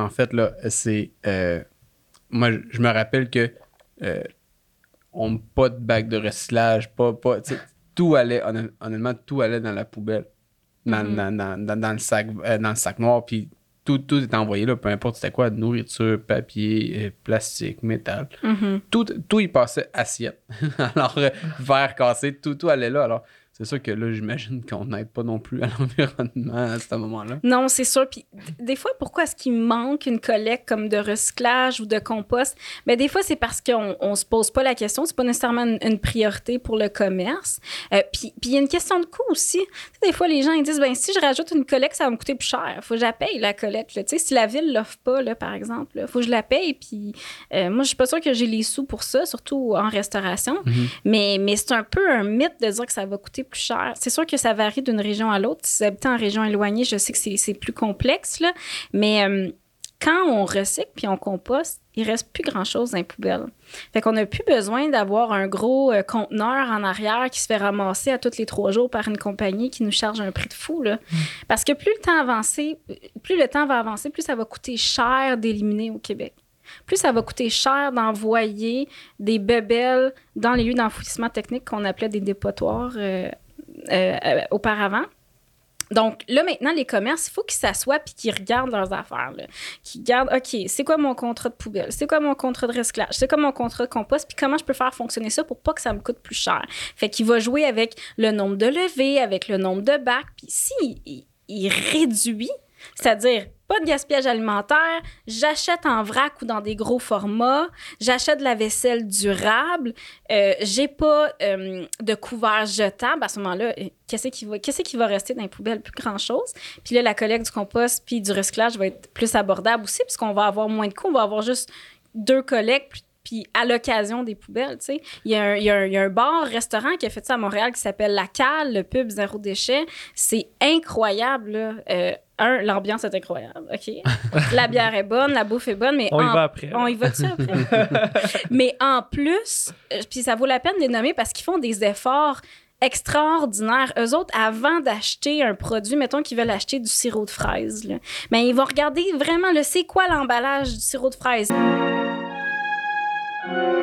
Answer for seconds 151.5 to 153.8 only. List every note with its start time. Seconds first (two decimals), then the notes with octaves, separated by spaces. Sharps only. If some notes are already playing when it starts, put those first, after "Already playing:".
Already playing: F3 A#3 C#4 F4 A#5
152.30 G#5
153.44 F#3 C4 F4 F#5